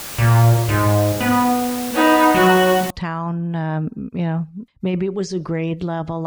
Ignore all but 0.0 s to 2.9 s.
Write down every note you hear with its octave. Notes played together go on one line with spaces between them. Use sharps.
A#2
G#2
B3
B3 D#4
F#3 F#4